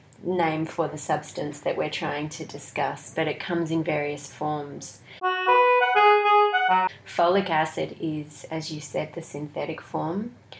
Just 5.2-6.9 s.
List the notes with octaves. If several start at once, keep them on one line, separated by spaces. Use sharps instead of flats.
F#4
B4
F#5
G#4
G#4
F#5
F#3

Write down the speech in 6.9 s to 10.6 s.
Folic acid is, as you said, the synthetic form,